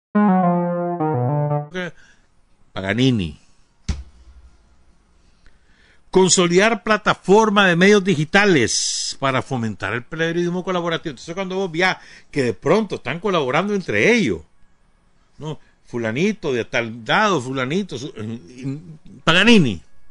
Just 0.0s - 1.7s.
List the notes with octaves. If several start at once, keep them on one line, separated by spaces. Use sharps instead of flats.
G#3
F#3
F3
D#3
B2
D3
D3